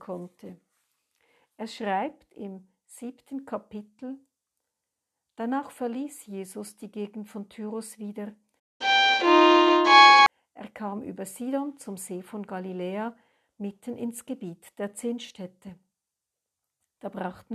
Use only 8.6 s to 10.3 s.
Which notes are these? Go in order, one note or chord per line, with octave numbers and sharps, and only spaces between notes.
G5
D#4 F4
G#5 C#6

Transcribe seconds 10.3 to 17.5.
Er kam über Sidon zum See von Galiläa, mitten ins Gebiet der zehn Städte. Da brachten